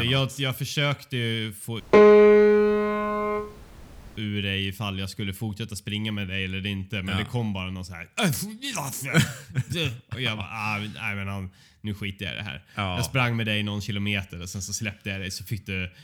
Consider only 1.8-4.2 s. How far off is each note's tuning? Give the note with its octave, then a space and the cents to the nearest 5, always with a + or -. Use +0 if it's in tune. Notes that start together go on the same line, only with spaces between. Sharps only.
G#3 +15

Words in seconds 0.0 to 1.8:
inte. Jag, jag försökte få